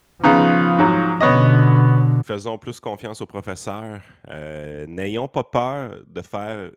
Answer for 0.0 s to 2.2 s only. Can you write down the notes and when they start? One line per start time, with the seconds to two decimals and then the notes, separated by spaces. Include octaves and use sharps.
0.24 C#3 F3 B3 D#4
0.78 G#2 F#3
1.20 B2 D3 B3 C#4 D#5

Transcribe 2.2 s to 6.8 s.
faisons plus confiance aux professeurs. Euh, n'ayons pas peur de faire